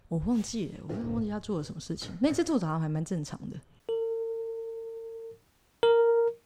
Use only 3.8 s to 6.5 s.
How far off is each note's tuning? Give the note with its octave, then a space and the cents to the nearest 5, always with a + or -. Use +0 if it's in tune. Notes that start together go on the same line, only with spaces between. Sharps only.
A#4 -45
A#4 -5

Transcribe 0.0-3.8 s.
我忘记了，我忘记他做了什么事情。那只兔子好像还蛮正常的，